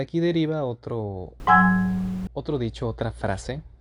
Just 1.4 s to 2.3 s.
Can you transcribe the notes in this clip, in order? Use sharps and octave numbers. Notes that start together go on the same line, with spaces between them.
G#2 F#3 G#5 E6 G#6